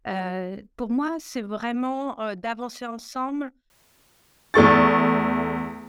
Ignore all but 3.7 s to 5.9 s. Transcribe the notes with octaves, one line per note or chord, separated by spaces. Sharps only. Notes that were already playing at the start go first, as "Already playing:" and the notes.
E2 A3 C#6 A6